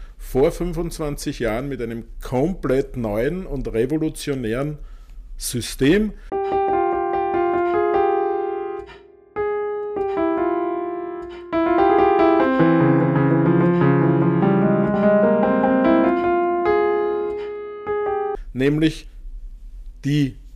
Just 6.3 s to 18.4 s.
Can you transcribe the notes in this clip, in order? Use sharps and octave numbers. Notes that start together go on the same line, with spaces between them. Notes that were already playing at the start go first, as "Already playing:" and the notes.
G4
G4
G4
F4
G4
G4
F4
F4
G#4
G4
G#4
G4
E4
F4
E4
F4
G4
G#4
G4
E4
C4
E3
C#3
E3
C#3
E3
F3
F3
C#3
E3
F3
G3
G#3
G#3
G3
G#3
A#3
C4
C4
E4
F4
F4
G#4
G#4
G4